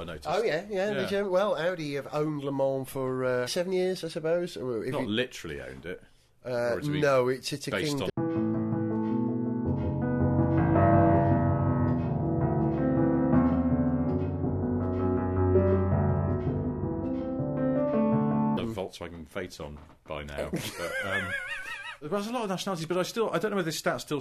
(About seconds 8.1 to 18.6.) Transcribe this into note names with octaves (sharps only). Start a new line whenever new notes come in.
E3
A2
A2
E3
A3
B2
A3
A3
F#1
F#1
B3
F#1
E3
A1
G2
E3
F#1
E2
B2
B2
E1
D2
E3
D2
E3
C4
E3
C4
E2
E2
D3
D3
F#2
F#3
G1
B3
F#2
F#2
F#2
F#2
G3
G3
D2
D2
G1
G1
G1
E3
C4
C4
D3
C4
D4
A3
D3
A3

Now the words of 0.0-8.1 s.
I noticed. Oh yeah, yeah. The German, well, Audi have owned Le Mans for uh, seven years, I suppose. If Not you- literally owned it. Uh, no, it's it's a based kingdom.